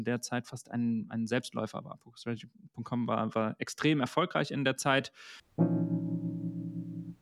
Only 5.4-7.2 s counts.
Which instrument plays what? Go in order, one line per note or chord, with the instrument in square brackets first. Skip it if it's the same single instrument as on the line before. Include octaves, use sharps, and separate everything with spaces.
[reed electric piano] A#2 E3 F3 C#4 D#4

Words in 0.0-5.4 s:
der Zeit fast ein, ein Selbstläufer war. Strategy.com war, war extrem erfolgreich in der Zeit